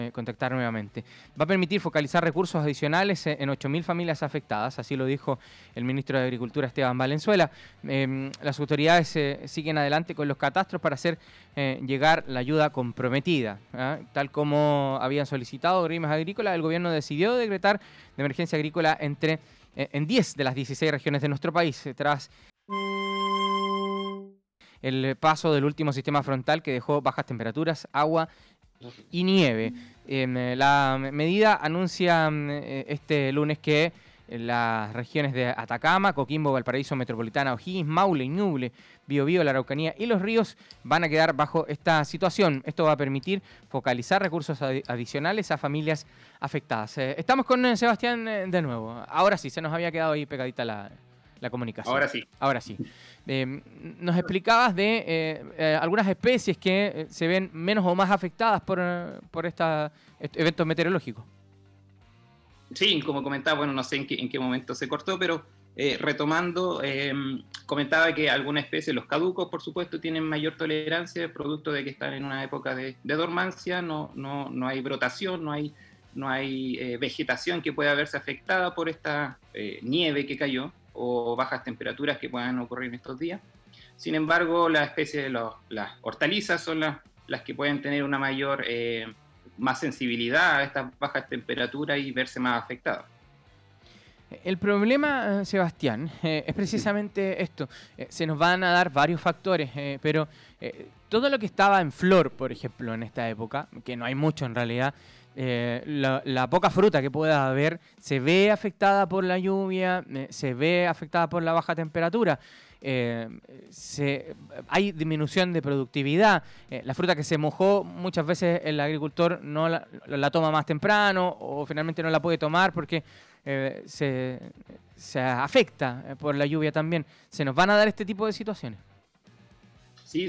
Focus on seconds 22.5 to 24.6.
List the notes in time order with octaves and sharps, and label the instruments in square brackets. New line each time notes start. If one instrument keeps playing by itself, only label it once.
[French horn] G3 [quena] C6